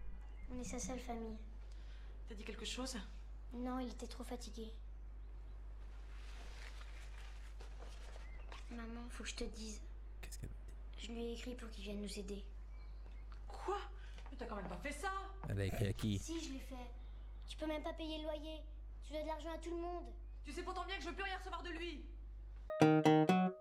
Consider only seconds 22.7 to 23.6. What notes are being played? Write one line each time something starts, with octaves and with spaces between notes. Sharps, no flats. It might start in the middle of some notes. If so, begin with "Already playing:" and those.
Already playing: D#5
D#3
D#3
F#3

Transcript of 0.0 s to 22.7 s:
On est sa seule famille. T'as dit quelque chose? Non, il était trop fatigué. Maman, faut que je te dise. Qu'est-ce qu'elle Je lui ai écrit pour qu'il vienne nous aider. Quoi? Mais t'as quand même pas fait ça Elle a écrit à qui? Si, je l'ai fait. Tu peux même pas payer le loyer. Tu dois de l'argent à tout le monde. Tu sais pourtant bien que je veux plus rien recevoir de lui